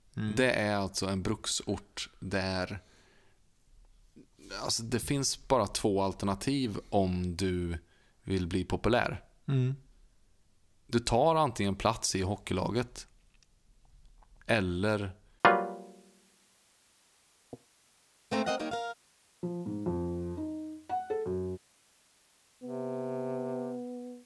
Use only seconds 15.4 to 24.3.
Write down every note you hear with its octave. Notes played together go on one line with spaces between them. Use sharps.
F#3 G3 A#3 F4 B4
G#2 A3 A#3 C4 C5 A#5
C#3 C4 A#4 D#5 F5 F#5
D#3 G3 A#3 D#4 A#4 C#5
A#4 F5
F3
G#2
F2
D#4
F#5
A4
F#2
C3 B3